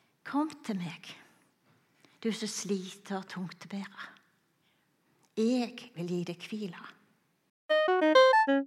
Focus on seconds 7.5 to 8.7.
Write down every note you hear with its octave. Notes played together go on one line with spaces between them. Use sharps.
D#5
F#4
D#4
C5
A5
C#4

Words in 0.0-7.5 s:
'Kom til meg, du som sliter og tungt å bære. Jeg vil gi deg hvile.'